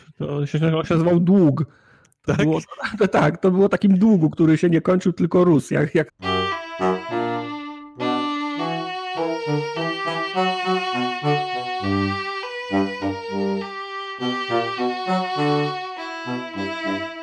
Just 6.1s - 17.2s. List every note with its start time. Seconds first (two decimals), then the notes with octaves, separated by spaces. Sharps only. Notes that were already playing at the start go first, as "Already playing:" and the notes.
6.22 F#2 G4
6.51 E4
6.80 F#2
7.11 A#2 D4
7.99 B2 D4
8.58 E3 F#4
9.17 E3 A#4
9.47 D3
9.76 E3 G4
10.06 E3
10.35 F#3 F#4
10.65 F#3
10.94 B2
11.24 D3 F#4
11.54 B2
11.83 G2 G4
12.43 B4
12.72 G2
13.01 G2 A#4
13.31 G2
13.61 G4
14.20 B2 G4
14.50 A#2
14.78 B2 F#4
15.08 F#3
15.38 D3
15.97 E4
16.27 B2
16.56 G2 E4
16.86 G2